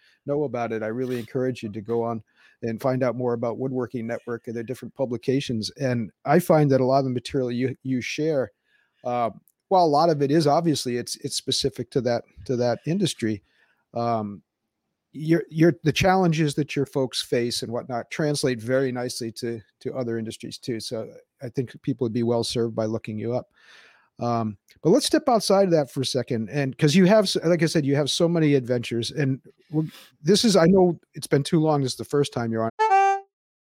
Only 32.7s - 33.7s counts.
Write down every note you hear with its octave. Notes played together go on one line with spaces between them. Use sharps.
A4
G4